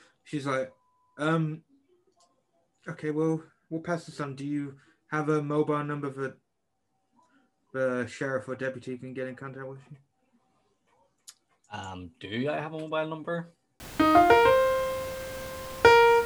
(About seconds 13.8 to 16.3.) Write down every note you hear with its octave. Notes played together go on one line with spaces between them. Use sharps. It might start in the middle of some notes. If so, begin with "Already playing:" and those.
D#4
F4
A#4
C5
A#4